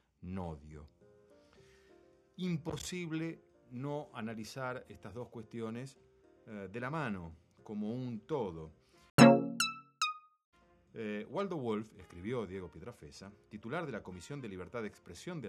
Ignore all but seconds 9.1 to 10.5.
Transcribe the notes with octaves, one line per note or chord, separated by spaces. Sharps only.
C#3 F3 A#3 C#4 E6
E6
D#6